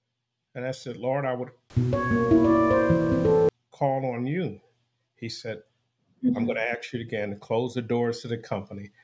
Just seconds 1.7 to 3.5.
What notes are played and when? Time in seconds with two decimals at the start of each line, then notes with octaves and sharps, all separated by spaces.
1.77 B2
1.93 C#5
2.11 A#3
2.31 E4
2.44 D5
2.71 C5
2.90 E3
3.12 C4
3.25 A4